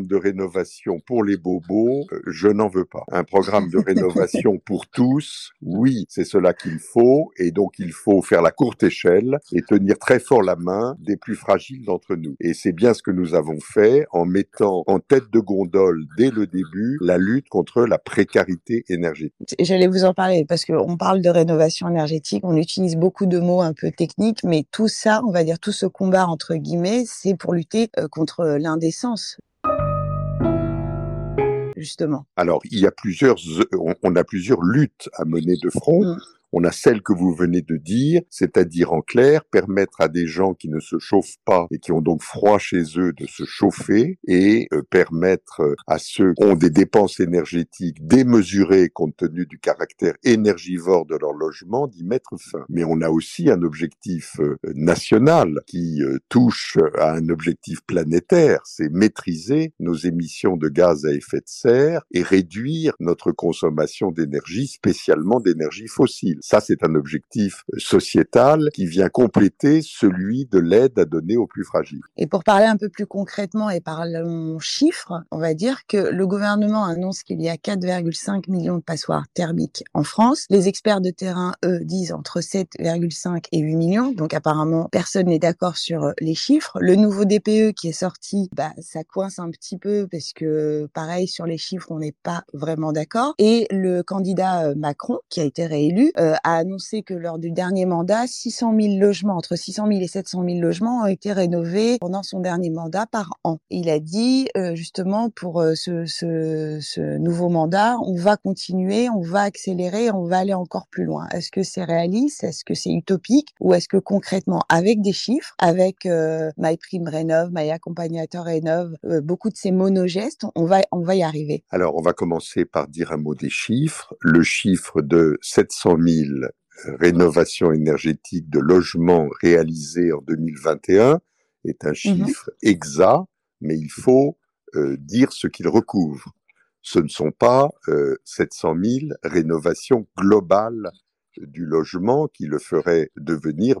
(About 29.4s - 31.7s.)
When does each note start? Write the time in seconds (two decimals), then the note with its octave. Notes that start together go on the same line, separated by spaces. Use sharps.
29.64 D5 D#5 D#6
29.78 G1
30.40 A#1 E4
31.38 C3 G#4 G#5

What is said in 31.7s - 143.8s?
justement. Alors il y a plusieurs, on a plusieurs luttes à mener de front. Mmh. On a celle que vous venez de dire, c'est-à-dire en clair, permettre à des gens qui ne se chauffent pas et qui ont donc froid chez eux de se chauffer et euh, permettre euh, à ceux qui ont des dépenses énergétiques démesurées compte tenu du caractère énergivore de leur logement d'y mettre fin. Mais on a aussi un objectif euh, national qui touche à un objectif planétaire, c'est maîtriser nos émissions de gaz à effet de serre et réduire notre consommation d'énergie, spécialement d'énergie fossile. Ça, c'est un objectif sociétal qui vient compléter celui de l'aide à donner aux plus fragiles. Et pour parler un peu plus concrètement et parlons chiffres, on va dire que le gouvernement annonce qu'il y a 4,5 millions de passoires thermiques en France. Les experts de terrain, eux, disent entre 7,5 et 8 millions. Donc apparemment, personne n'est d'accord sur les chiffres. Le nouveau DPE qui est sorti, bah, ça coince un petit peu parce que pareil, sur les chiffres, on n'est pas vraiment d'accord. Et le candidat euh, Macron, qui a été réélu, euh, a annoncé que lors du dernier mandat, 600 000 logements, entre 600 000 et 700 000 logements ont été rénovés pendant son dernier mandat par an. Il a dit justement pour ce, ce, ce nouveau mandat, on va continuer, on va accélérer, on va aller encore plus loin. Est-ce que c'est réaliste? Est-ce que c'est utopique? Ou est-ce que concrètement, avec des chiffres, avec euh, MyPrime Rénov, My Accompagnateur Rénov, euh, beaucoup de ces monogestes, on va, on va y arriver? Alors, on va commencer par dire un mot des chiffres. Le chiffre de 700 000 rénovations énergétiques de logements réalisés en 2021 est un mhm. chiffre exact, mais il faut euh, dire ce qu'il recouvre. Ce ne sont pas euh, 700 000 rénovations globales du logement qui le feraient devenir